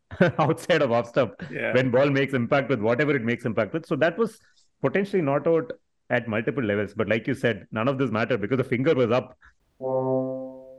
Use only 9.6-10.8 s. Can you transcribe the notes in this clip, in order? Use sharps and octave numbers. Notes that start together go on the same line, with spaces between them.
C3